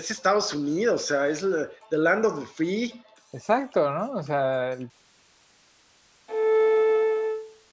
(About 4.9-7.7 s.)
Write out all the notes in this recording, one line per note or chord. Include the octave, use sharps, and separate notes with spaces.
A4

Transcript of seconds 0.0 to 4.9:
es Estados Unidos, o sea, es la- the land of the free. Exacto, ¿no? O sea,